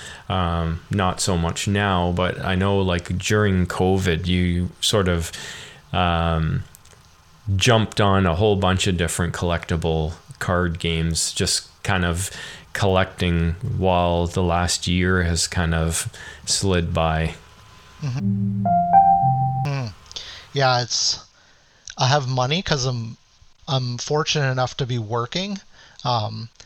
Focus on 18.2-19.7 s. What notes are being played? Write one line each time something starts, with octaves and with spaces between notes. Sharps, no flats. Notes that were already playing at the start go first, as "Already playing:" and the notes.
Already playing: A2 G3
C2
F3 F5
G2 G5
C3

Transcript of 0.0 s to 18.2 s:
Um, not so much now, but I know like during COVID, you sort of um, jumped on a whole bunch of different collectible card games, just kind of collecting while the last year has kind of slid by.